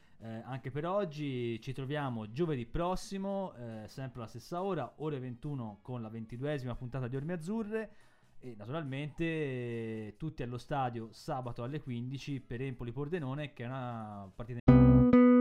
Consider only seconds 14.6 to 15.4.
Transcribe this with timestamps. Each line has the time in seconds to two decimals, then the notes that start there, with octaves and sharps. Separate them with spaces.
14.68 C2 C3 B3
15.13 B3